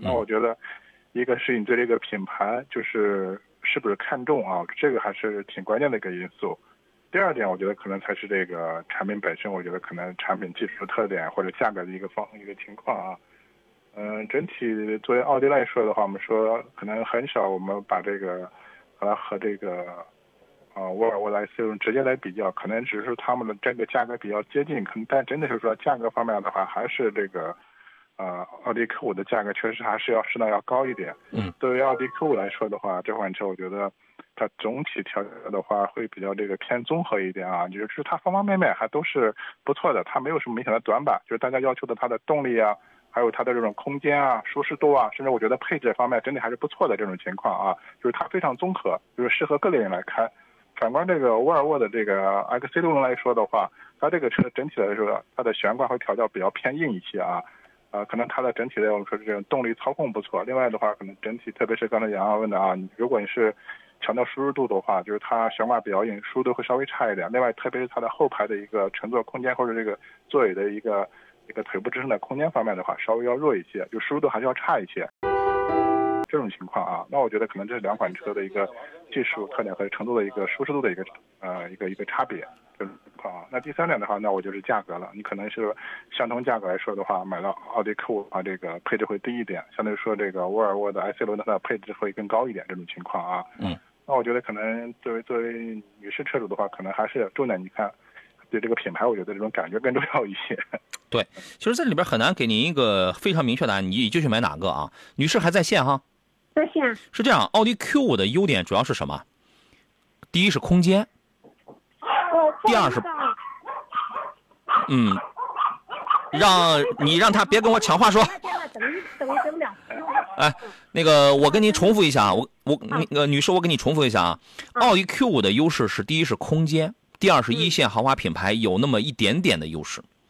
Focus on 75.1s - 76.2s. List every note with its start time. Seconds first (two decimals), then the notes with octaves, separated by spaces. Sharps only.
75.23 G4 B4
75.46 G4 B4
75.69 E4 G4